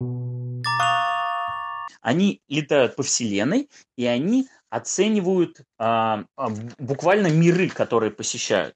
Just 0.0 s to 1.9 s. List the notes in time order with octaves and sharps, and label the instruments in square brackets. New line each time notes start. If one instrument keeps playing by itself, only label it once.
[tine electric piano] B2
[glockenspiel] A#5 D6 A6
[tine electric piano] F5 D#6 F#6 [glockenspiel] C#6 F7